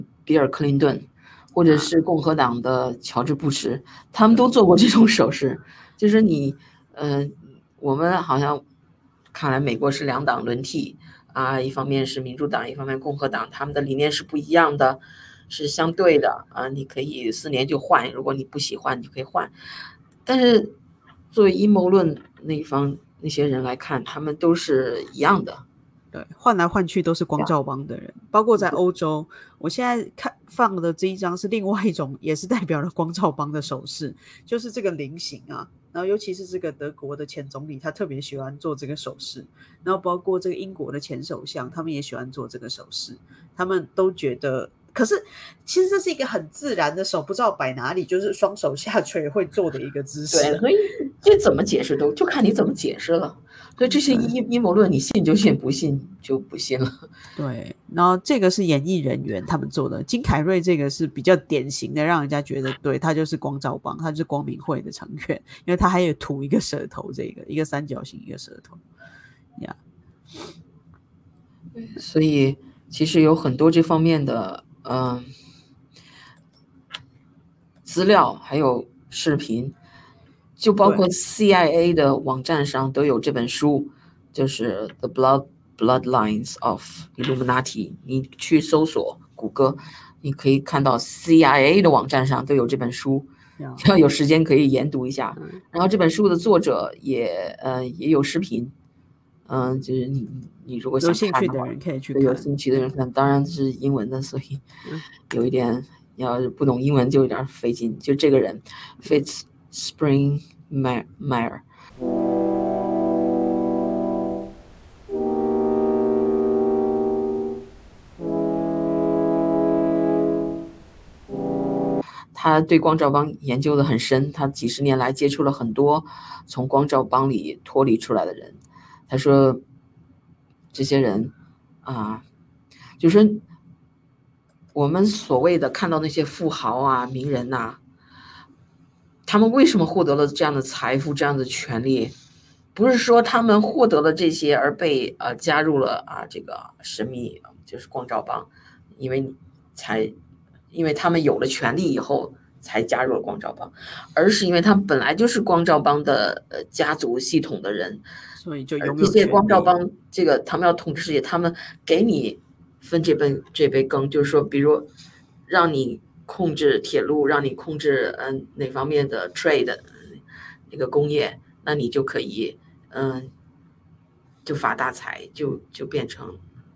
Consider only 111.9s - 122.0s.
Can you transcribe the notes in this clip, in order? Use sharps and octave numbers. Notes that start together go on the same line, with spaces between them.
B2 G3 B3 E4
B2 A#3 D#4 G4
E3 G#3 C#4 E4 G#4
C#3 E3 G3 B3 G4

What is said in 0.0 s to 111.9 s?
比尔·克林顿，或者是共和党的乔治·布什，他们都做过这种手势。就是你，嗯，我们好像看来美国是两党轮替啊，一方面是民主党，一方面共和党，他们的理念是不一样的，是相对的啊。你可以四年就换，如果你不喜欢，你就可以换。但是作为阴谋论那一方那些人来看，他们都是一样的。对，换来换去都是光照帮的人，包括在欧洲。我现在看放的这一张是另外一种，也是代表了光照帮的手势，就是这个菱形啊。然后尤其是这个德国的前总理，他特别喜欢做这个手势。然后包括这个英国的前首相，他们也喜欢做这个手势。他们都觉得，可是其实这是一个很自然的手，不知道摆哪里，就是双手下垂会做的一个姿势。对，所以这怎么解释都就看你怎么解释了。所以这些阴阴谋论，你信就信，不信就不信了。对，然后这个是演艺人员他们做的，金凯瑞这个是比较典型的，让人家觉得对他就是光照帮，他就是光明会的成员，因为他还有吐一个舌头，这个一个三角形一个舌头，呀。所以其实有很多这方面的嗯资料，还有视频。就包括 CIA 的网站上都有这本书，就是 The Blood Bloodlines of Illuminati。你去搜索谷歌，你可以看到 CIA 的网站上都有这本书，要 有时间可以研读一下。然后这本书的作者也呃也有视频，嗯，就是你你如果有兴趣的人可以去看，有兴趣的人看，当然是英文的，所以有一点要是不懂英文就有点费劲。就这个人，Fitz Spring。myer，